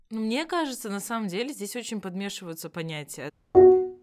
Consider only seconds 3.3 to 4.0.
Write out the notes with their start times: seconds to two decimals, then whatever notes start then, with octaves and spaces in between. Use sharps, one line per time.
3.55 F#4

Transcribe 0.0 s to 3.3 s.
Мне кажется, на самом деле здесь очень подмешиваются понятия.